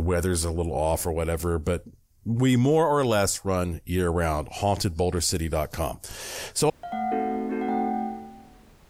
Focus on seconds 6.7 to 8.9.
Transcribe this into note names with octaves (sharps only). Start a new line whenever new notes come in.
F5
A3 F#5
C4 D#4 F#4 A4
A3
C4 D#4 F#4 A4
F#5
A3 G5